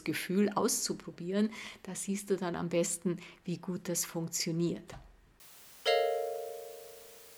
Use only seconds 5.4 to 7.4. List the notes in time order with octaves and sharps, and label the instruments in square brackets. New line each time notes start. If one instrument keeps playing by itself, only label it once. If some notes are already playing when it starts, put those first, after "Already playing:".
[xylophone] A4 A#4 C#5 D#5 F5 F7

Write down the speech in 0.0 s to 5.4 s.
Gefühl auszuprobieren. Da siehst du dann am besten, wie gut das funktioniert.